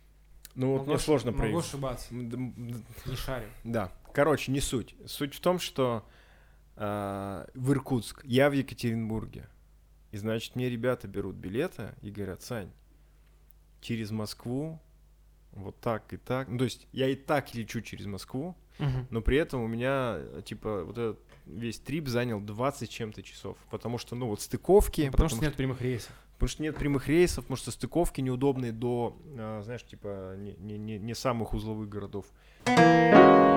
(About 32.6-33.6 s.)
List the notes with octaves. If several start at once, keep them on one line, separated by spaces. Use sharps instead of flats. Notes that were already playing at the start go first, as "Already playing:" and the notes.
B3
E3 A#3
G#3 C#4 F#4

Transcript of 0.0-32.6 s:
ну вот Могу мне сложно Могу проявить. ошибаться, М, д- м, не шарю. Да, короче, не суть. Суть в том, что э, в Иркутск, я в Екатеринбурге. И значит, мне ребята берут билеты и говорят, Сань, через Москву, вот так и так. Ну, то есть я и так лечу через Москву, но при этом у меня, типа, вот этот весь трип занял 20 с чем-то часов. Потому что, ну, вот стыковки... Ну, Потому что нет прямых рейсов. Потому что нет прямых рейсов, потому что стыковки неудобные до, а, знаешь, типа, не, не, не, самых узловых городов.